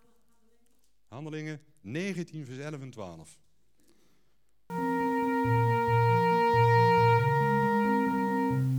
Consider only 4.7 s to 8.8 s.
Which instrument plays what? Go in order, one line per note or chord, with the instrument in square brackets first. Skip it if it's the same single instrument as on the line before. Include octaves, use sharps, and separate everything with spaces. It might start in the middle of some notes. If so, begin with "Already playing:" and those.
Already playing: [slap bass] F3 [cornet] A#4
[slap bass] C4
C4
C4
A#2
A#3
A#2
F3
A#3
A#2
F3
A#2
[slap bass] C#3 [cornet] A#4
[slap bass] G#3
G#3
C4
[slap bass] G3 [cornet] A#4
[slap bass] C4
C3